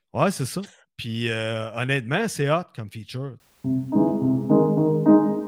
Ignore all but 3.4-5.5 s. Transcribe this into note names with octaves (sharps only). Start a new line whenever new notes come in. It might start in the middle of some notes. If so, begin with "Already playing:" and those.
C3
E3 G#3 D#4
C3
D#3 G#3
D#3
G#3 D#4